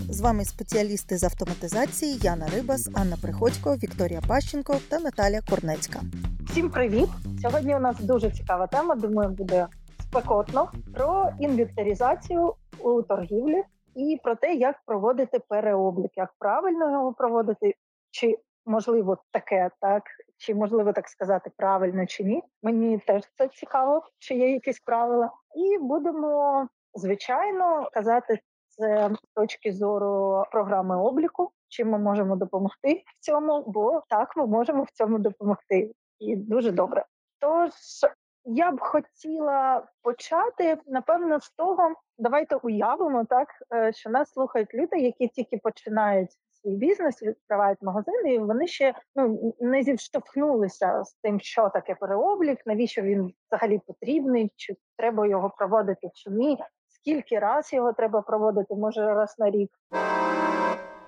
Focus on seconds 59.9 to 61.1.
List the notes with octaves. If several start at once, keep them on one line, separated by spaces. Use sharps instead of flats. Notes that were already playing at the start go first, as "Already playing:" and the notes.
F#3 G3 A3 D#4 E4 C5